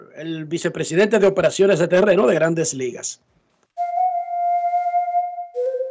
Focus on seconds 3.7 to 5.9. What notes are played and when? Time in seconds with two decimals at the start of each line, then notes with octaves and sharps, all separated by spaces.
3.78 F5
3.96 F#5
4.12 F5
5.56 B4
5.66 C5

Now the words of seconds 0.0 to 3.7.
el vicepresidente de operaciones de terreno de grandes ligas.